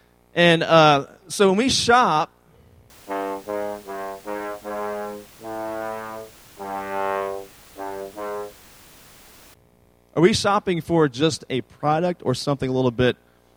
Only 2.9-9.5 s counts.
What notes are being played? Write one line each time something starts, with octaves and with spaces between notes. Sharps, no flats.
G2
G#2
G2
G#2
G#2
A2
G2
G2
G#2